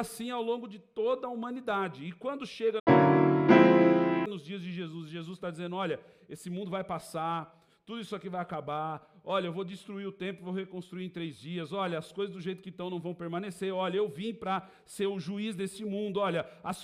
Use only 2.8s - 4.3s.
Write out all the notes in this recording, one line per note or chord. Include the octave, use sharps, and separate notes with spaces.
D3 F#3 A#3 C#4 E4
F3 G#3 C4 E4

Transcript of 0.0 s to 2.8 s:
assim ao longo de toda a humanidade. E quando chega